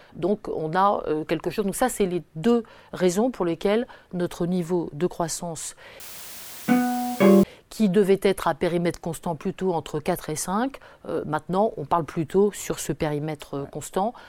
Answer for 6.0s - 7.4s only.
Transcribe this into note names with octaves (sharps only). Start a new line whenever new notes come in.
B3
G3 F4 G#4 C#5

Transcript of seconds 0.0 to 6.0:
Donc on a euh, quelque chose. Donc ça, c'est les deux raisons pour lesquelles notre niveau de croissance